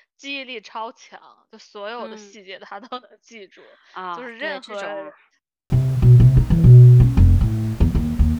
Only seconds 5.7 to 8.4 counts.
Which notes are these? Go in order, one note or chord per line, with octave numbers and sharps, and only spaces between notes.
C3
B2
C3
D#4
E3
B2
C#4
F1
A2
E2
D#2
D#2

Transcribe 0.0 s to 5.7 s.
记忆力超强，就所有的细节他都能记住，就是任何